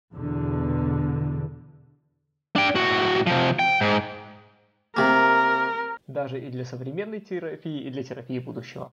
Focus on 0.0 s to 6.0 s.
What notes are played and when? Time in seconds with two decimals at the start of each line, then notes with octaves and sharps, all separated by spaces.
0.13 E2 B2 D3
2.56 D4 G5
2.75 A2 F#4
3.27 C3 F3
3.59 G5
3.81 G#2
4.97 C3 A#3 A#4